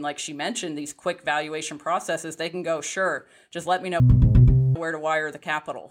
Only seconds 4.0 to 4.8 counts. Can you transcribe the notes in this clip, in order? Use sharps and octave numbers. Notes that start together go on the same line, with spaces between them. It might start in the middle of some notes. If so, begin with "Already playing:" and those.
Already playing: B2
G2
G#2
B2
C3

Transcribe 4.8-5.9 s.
where to wire the capital.